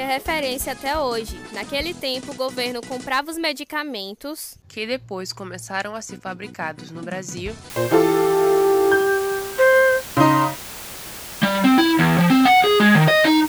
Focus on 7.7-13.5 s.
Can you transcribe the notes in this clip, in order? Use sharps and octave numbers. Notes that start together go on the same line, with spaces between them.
A#2 C5
E3 F4 G4 A4
G6
C5
C#3 D#4 C6
G3
C4
E4
E2
F3
C4
F#5
G#4
G#3
D#3
D#5
D#4